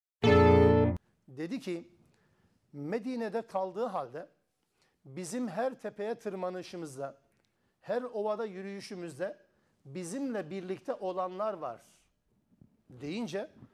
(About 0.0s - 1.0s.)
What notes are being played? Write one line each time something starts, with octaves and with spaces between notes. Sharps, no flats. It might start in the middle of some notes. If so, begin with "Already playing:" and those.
F2 A#2 D4 G#4 A4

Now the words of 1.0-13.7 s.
dedi ki Medine'de kaldığı halde bizim her tepeye tırmanışımızda, her ovada yürüyüşümüzde bizimle birlikte olanlar var deyince